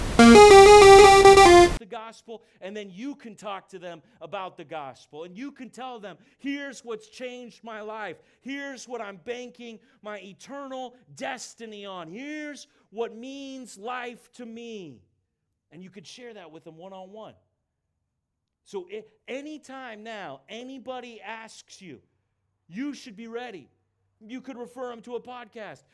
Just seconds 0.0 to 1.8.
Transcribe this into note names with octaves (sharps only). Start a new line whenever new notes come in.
A#3
G#4
G4
G#4
G4
G#4
G4
G4
G4
F4